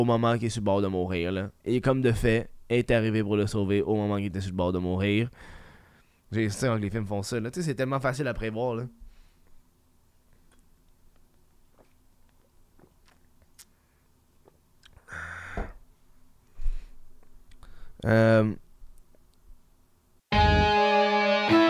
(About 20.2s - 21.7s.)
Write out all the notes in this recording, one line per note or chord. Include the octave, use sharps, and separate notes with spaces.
G1 D#2 G#3 G#5
D5
A2 E4 E5